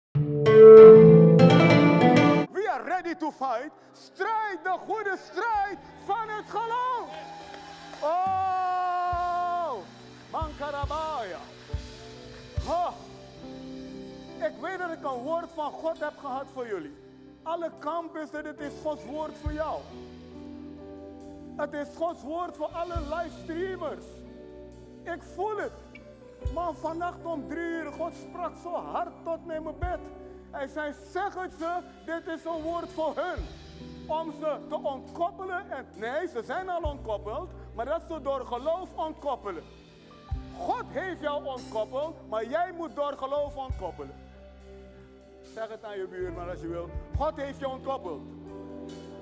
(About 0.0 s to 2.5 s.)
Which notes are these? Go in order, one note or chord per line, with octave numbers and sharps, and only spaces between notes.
D3
A3
D4
F3
E3
D3
F3 C4
D4
E4
G#3 D4
B3
D4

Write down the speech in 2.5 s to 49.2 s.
we are ready to fight. Strijd de goede strijd van het geloof. Oh, Mankarabaya. Oh. Ik weet dat ik een woord van God heb gehad voor jullie. Alle campussen, dit is Gods woord voor jou. Het is Gods woord voor alle livestreamers. Ik voel het. Maar vannacht om drie uur, God sprak zo hard tot mij in mijn bed. Hij zei, zeg het ze, dit is een woord voor hun. Om ze te ontkoppelen. En, nee, ze zijn al ontkoppeld, maar dat ze door geloof ontkoppelen. God heeft jou ontkoppeld, maar jij moet door geloof ontkoppelen. Zeg het aan je buurman als je wil. God heeft je ontkoppeld.